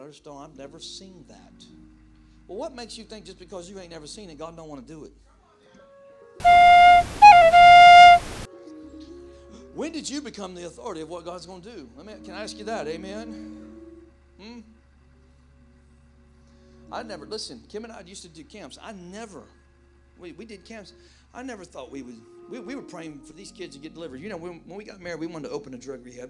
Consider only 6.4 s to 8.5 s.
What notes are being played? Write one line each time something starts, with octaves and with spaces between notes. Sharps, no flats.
F5
G#5
F5
E5
F5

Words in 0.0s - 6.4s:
I just don't, I've never seen that. Well, what makes you think just because you ain't never seen it, God don't want to do it?